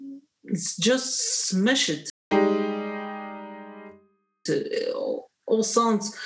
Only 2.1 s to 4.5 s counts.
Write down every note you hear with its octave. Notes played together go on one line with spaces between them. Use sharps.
G3 G#3 D#4 G4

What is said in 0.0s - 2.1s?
It's just smash it.